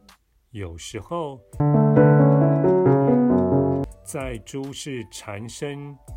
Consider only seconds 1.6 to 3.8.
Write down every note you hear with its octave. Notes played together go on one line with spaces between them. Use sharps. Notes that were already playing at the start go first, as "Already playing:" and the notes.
Already playing: D3
A3
D3 B4
C#4
E4
F#3
C#3
B3
F#2
C#3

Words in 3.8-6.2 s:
在诸事缠身、